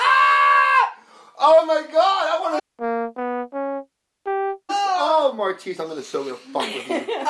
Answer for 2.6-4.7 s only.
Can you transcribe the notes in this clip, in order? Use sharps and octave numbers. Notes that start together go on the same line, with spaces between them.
A#3
B3
C#4
G4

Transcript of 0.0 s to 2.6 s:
Oh my god, I want to.